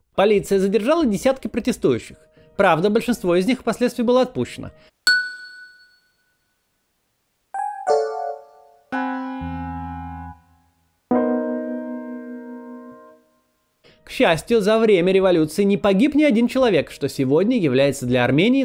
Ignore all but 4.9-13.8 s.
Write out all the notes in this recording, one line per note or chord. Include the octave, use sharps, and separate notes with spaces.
F#6
G5 G#5
A4 C#5 D5 F5 F#5
C4 F#5 G#5 B5
E2
B3 D#4 A#4 C5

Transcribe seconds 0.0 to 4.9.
Полиция задержала десятки протестующих. Правда, большинство из них впоследствии было отпущено.